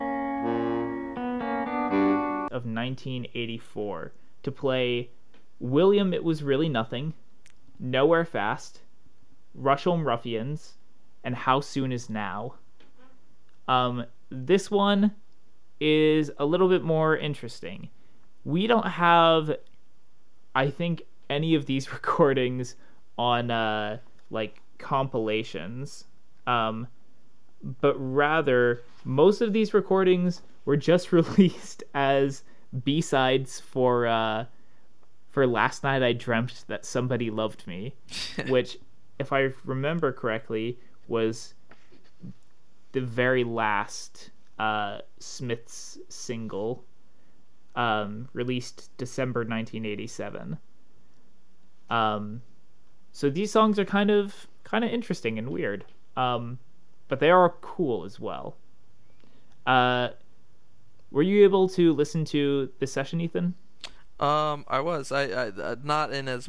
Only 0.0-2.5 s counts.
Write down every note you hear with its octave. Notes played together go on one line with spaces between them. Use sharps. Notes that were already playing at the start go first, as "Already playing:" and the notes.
Already playing: A#3 C#4
A#2
B3
A#3 C#4
B3 D4
G2 D4 F#4